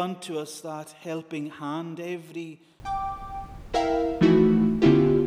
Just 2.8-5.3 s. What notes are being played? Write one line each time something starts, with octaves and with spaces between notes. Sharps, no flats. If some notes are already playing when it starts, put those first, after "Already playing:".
G5 D6
E4 A#4 E5 F5 G5
E3 F3 A3 D#4 E4 F#4
D3 B3 C#4 E4 F4 G4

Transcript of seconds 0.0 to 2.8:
unto us that helping hand every